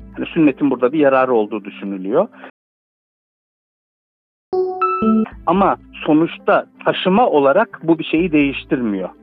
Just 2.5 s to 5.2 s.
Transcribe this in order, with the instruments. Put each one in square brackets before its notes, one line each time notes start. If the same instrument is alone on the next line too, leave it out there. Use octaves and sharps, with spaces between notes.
[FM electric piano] F#4
E6
A3